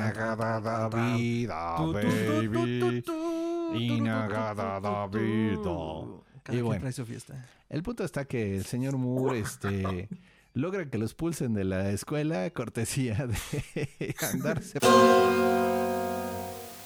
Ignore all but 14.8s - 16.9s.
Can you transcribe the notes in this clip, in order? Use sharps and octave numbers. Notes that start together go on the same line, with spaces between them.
F#2 A#3 B3 D#4 C5 F5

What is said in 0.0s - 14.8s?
nagada tan, da vida, baby. tu, tu, Y tu, tu, nagada tu, da vida. Cada Y bueno. trae su fiesta. El punto está que el señor Moore, este, logra que los pulsen de la escuela, cortesía de andarse